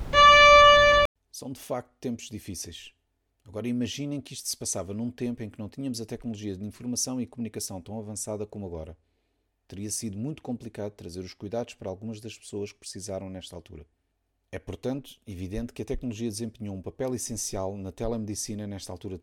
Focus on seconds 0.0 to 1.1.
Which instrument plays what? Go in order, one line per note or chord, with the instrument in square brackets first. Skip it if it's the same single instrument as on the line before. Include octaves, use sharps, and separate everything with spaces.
[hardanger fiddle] D5